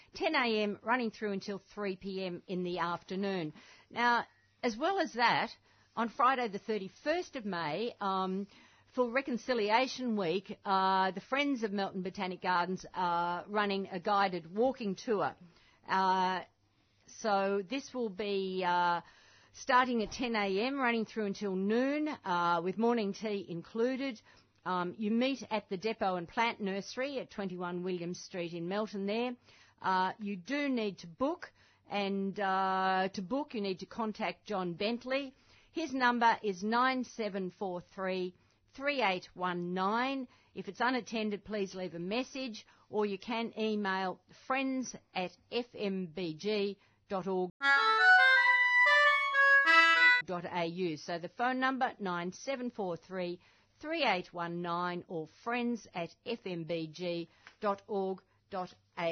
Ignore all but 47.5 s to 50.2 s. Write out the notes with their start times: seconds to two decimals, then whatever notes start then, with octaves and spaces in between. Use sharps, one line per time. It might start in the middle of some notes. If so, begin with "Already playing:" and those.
47.62 C#4
47.77 A4
47.99 F#5
48.18 C5
48.37 B5
48.86 D5
49.06 C#6
49.34 C#5
49.66 E4
49.95 B4